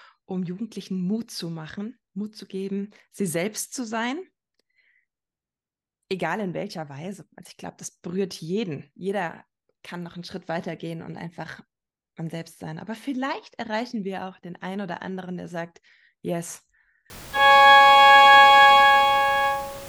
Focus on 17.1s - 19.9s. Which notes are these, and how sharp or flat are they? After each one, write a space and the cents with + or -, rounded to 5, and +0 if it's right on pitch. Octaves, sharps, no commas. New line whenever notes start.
C#5 +0 G#5 +0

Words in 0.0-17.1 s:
um Jugendlichen Mut zu machen, Mut zu geben, sie selbst zu sein egal in welcher Weise. Also ich glaube, das berührt jeden. Jeder kann noch einen Schritt weitergehen und einfach man selbst sein. Aber vielleicht erreichen wir auch den einen oder anderen, der sagt, yes,